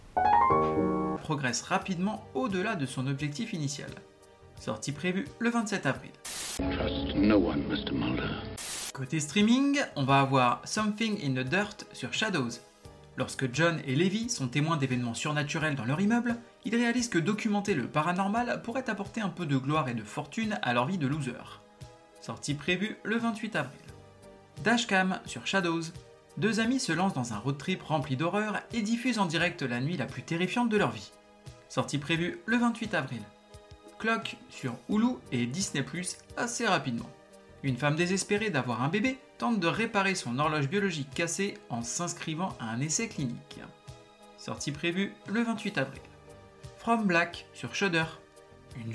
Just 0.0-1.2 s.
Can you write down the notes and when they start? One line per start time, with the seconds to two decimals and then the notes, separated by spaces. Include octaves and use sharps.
0.17 F#5
0.25 G#5
0.33 A#5
0.41 C6
0.50 D#2 C#6
0.76 D#3 F#3